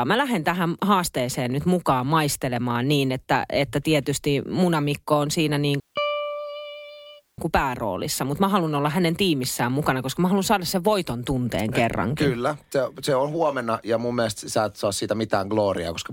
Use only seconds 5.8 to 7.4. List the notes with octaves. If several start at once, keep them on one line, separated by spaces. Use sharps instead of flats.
D5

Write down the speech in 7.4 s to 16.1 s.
kuin pääroolissa. Mutta mä haluan olla hänen tiimissään mukana, koska mä haluan saada sen voiton tunteen kerrankin. Kyllä, se, se on huomenna ja mun mielestä sä et saa siitä mitään gloriaa, koska